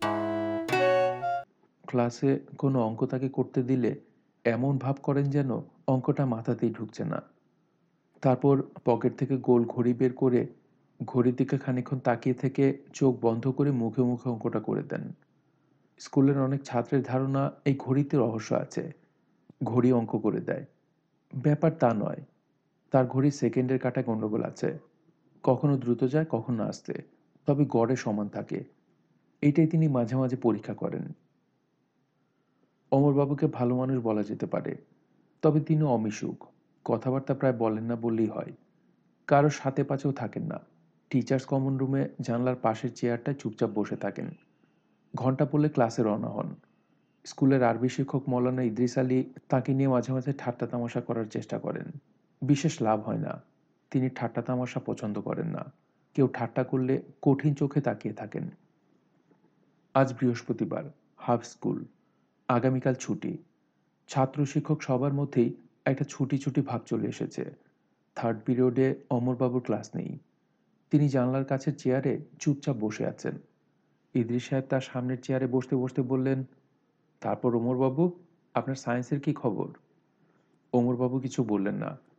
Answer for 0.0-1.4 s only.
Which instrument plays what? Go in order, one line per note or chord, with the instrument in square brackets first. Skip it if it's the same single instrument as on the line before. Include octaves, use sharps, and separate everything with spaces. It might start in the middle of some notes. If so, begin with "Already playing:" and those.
[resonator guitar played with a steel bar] G#2 [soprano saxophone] E4
[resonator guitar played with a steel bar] B2 F#4
[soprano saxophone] C#5
F5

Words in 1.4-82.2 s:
ক্লাসে কোনো অঙ্ক তাকে করতে দিলে, এমন ভাব করেন যেন অঙ্কটা মাথাতেই ঢুকছে না। তারপর পকেট থেকে গোল ঘড়ি বের করে ঘড়ির দিকে খানিক্ষণ তাকিয়ে থেকে চোখ বন্ধ করে মুখে মুখে অঙ্কটা করে দেন। স্কুলের অনেক ছাত্রের ধারণা এই ঘড়িতে রহস্য আছে। ঘড়ি অঙ্ক করে দেয়। ব্যাপার তা নয়। তার ঘড়ি সেকেন্ডের কাটা গণ্ডগোল আছে। কখনো দ্রুত যায়, কখনো আসতে। তবে গড়ে সমান থাকে। এটাই তিনি মাঝে মাঝে পরীক্ষা করেন। অমরবাবুকে ভালো মানুষ বলা যেতে পারে। তবে তিনি অমিশুক। কথাবার্তা প্রায় বলেন না বললেই হয়। কারও সাথে পাচেও থাকেন না। টিচার্স কমন রুমে জানলার পাশের চেয়ারটায় চুপচাপ বসে থাকেন। ঘণ্টা পড়লে ক্লাসে রওনা হন। স্কুলের আরবি শিক্ষক মৌলানা ইদ্রিস আলী তাকে নিয়ে মাঝে মাঝে ঠাট্টা তামাশা করার চেষ্টা করেন। বিশেষ লাভ হয় না। তিনি ঠাট্টা তামাশা পছন্দ করেন না। কেউ ঠাট্টা করলে কঠিন চোখে তাকিয়ে থাকেন। আজ বৃহস্পতিবার, হাফ স্কুল। আগামীকাল ছুটি। ছাত্র শিক্ষক সবার মধ্যেই একটা ছুটি ছুটি ভাব চলে এসেছে। থার্ড পিরিয়ডে অমরবাবুর ক্লাস নেই। তিনি জানলার কাছের চেয়ারে চুপচাপ বসে আছেন। ইদ্রিস সাহেব তার সামনের চেয়ারে বসতে বসতে বললেন, তারপর ওমরবাবু, আপনার সায়েন্সের কি খবর? ওমরবাবু কিছু বললেন না,